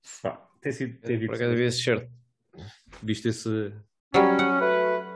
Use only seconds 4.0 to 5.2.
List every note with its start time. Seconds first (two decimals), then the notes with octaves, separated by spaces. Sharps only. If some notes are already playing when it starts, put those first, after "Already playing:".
4.14 F#3 G3 C#4
4.39 F#5
4.60 A3 F#4 B4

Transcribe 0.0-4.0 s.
pá, tem sido, tem Por visto, acaso vi esse shirt. viste esse.